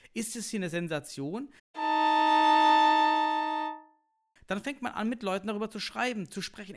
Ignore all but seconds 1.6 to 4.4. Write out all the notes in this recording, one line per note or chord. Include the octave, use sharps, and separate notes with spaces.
D#4 A5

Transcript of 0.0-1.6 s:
Ist es hier eine Sensation?